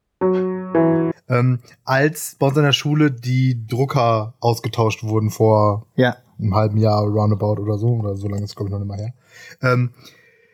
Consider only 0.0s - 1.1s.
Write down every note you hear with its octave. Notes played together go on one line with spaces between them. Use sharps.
F#3
E3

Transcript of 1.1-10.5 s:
Ähm, als bei uns in der Schule die Drucker ausgetauscht wurden vor ja. einem halben Jahr roundabout oder so, oder so lange ist glaube ich noch nicht mal her, ähm,